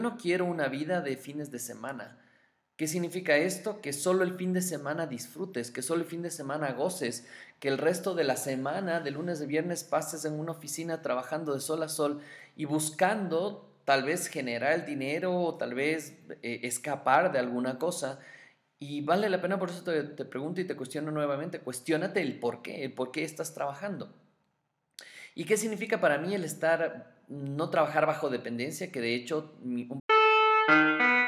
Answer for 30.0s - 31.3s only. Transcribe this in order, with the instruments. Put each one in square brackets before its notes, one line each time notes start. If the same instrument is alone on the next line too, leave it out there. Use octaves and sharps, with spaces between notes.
[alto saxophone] A4
D#3
B3